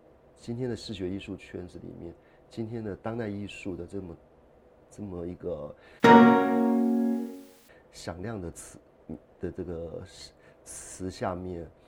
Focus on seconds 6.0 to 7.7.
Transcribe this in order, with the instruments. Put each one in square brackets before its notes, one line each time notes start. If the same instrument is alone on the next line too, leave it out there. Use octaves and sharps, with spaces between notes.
[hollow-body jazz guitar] A#3 C#4 F#4 A#4 C#5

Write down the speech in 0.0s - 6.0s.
今天的视觉艺术圈子里面，今天的当代艺术的这么这么一个。